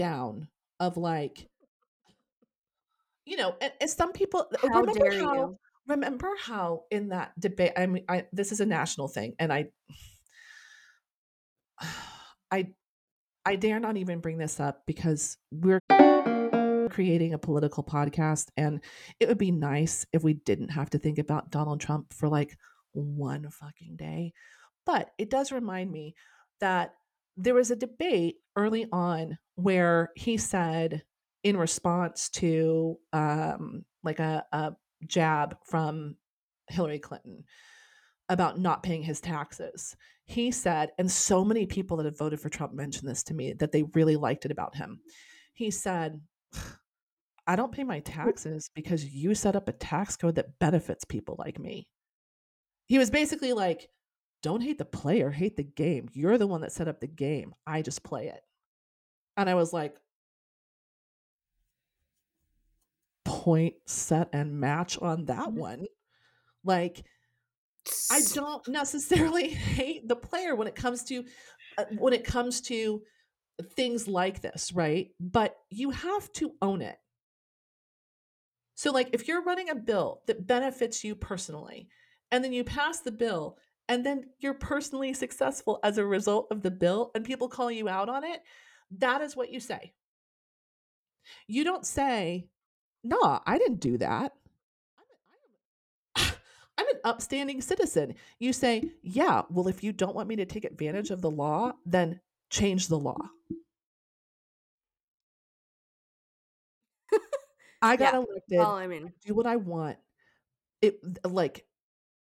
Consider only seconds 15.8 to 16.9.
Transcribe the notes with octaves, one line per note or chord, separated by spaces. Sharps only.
G4
D4 F#4
A#3
A#3